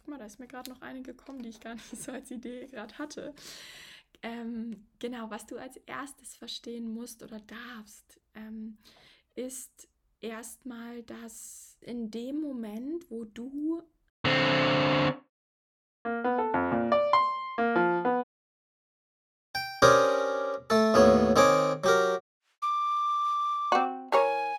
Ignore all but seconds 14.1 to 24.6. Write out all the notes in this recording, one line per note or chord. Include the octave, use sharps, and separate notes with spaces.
D3 C4
A#3
B3
A4
F2
A#2
D5
C6
A#3
F3
B3
G5
C#4 D4 G4 G#4 A#4 C5
A3 A4
D#2 A2 B3 C#5
D#3 C4 G#4 C#5 D6
F#3 G4 A#4
D6
C4 F#4
E3 A#4 C#5 G#5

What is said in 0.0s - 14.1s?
Guck mal, da ist mir gerade noch eine gekommen, die ich gar nicht so als Idee gerade hatte. Ähm, genau, was du als erstes verstehen musst oder darfst, ähm, ist erstmal, dass in dem Moment, wo du